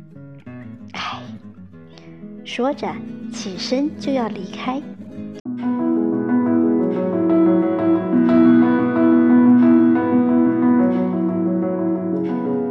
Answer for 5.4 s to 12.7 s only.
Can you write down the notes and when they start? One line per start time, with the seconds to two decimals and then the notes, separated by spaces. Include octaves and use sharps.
5.45 B2
5.63 B3
5.79 E4
5.96 G#3
6.12 B2
6.29 B3
6.46 E4
6.63 G#3
6.79 F#3
6.96 F#3
7.13 E4
7.29 E4
7.46 F#3
7.62 F#3
7.79 E4
7.95 E4
8.12 B2
8.29 E4
8.45 B2
8.62 B3
8.79 B2
8.96 E4
9.12 B2
9.30 B3
9.45 B2
9.62 E4
9.79 B2
9.95 B3
10.12 B2
10.29 E4
10.46 B2
10.62 B3
10.79 F#3
10.95 F#3
11.13 E4
11.29 E4
11.46 F#3
11.62 F#3
11.79 E4
11.95 E4
12.12 C#3
12.29 B3
12.45 C#3